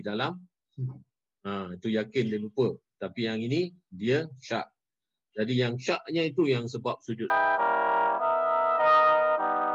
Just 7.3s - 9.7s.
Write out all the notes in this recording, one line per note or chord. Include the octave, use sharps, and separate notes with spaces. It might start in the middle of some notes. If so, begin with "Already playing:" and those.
Already playing: D#4 G#4 B4 E5 G5
G3 A#3 C#4 E4 A#4
B3 D#4 A#4 E5
B3 D#4 A#4 D#5
G3 B3 D#4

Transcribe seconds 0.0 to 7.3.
dalam ha, itu yakin dia lupa. Tapi yang ini dia syak jadi yang syaknya itu yang sebab sujud